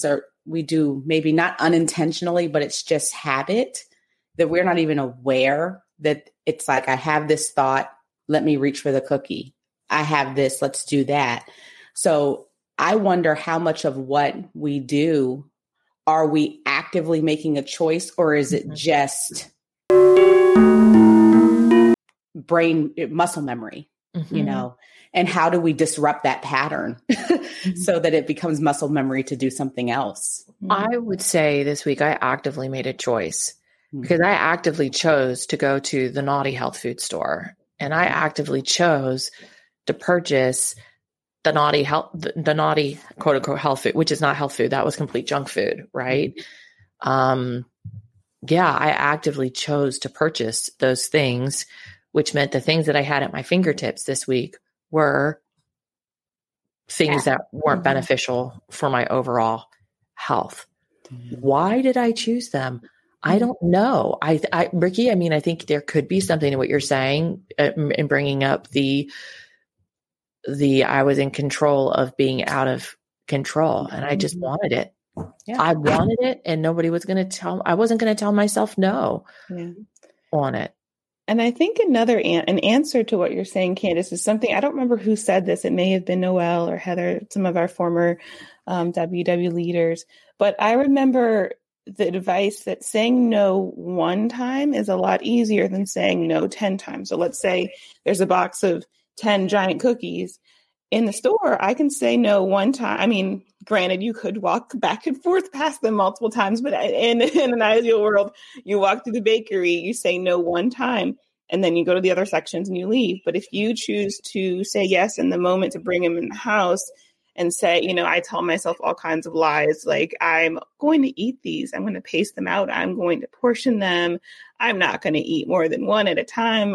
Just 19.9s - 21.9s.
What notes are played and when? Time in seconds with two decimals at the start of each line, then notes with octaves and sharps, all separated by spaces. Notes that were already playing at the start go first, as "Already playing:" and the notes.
Already playing: F#4 D5
20.17 G4
20.56 A3
20.94 E4
21.33 A#3
21.71 F4